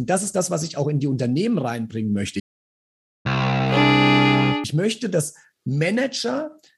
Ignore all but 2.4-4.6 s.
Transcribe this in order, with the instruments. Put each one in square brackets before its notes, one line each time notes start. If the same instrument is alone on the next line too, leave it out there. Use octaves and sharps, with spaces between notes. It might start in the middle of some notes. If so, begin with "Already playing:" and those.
[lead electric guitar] C2
[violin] D4 G#4